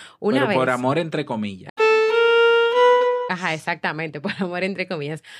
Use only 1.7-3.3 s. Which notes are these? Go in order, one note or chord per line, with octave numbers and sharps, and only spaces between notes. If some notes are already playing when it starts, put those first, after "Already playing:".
A4
A#4
B4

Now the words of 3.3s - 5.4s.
Ajá, exactamente, por amor entre comillas.